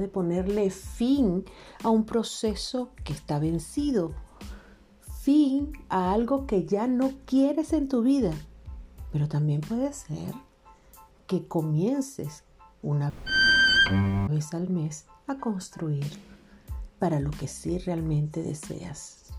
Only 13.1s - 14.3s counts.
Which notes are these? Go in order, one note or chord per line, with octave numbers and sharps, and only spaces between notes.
G6
G2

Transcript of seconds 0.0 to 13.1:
de ponerle fin a un proceso que está vencido, fin a algo que ya no quieres en tu vida. Pero también puede ser que comiences una